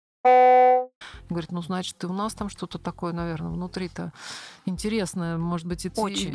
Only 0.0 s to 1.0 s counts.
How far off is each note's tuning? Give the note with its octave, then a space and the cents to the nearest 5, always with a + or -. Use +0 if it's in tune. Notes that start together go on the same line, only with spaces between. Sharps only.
B3 +35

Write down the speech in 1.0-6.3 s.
Они говорят, ну значит, и у нас там что-то такое, наверное, внутри-то интересное, может быть, и, Очень.